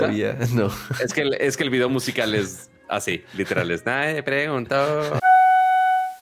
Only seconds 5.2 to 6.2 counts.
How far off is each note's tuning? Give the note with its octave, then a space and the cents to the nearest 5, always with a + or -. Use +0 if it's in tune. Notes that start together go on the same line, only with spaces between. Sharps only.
F#5 +15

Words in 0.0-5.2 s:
No sabía. No. Es que, el, es que el video musical es así, literal. Es nadie preguntó.